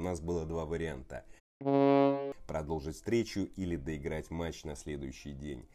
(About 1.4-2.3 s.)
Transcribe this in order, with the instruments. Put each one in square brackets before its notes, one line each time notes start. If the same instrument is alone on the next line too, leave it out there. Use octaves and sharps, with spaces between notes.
[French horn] C#3